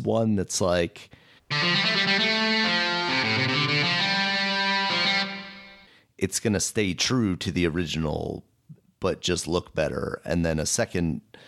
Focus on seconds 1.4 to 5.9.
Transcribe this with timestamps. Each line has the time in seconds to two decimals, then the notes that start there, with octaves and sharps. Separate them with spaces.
1.51 D3
1.62 F3
1.74 G3
1.85 A3
1.95 G3
2.07 G3
2.19 A3
2.64 F3
3.09 C3
3.24 A2
3.39 C3
3.49 C3
3.54 D3
3.69 D3
3.84 F3
3.99 G3
4.90 F3
5.05 G3